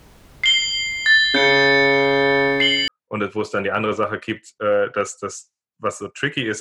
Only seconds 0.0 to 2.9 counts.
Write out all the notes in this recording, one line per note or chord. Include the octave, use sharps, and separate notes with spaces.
C7 G7
A6
C#3 G6 C#7
C7 F#7 G7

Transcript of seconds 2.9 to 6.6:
Und wo es dann die andere Sache gibt, äh, dass das, was so tricky ist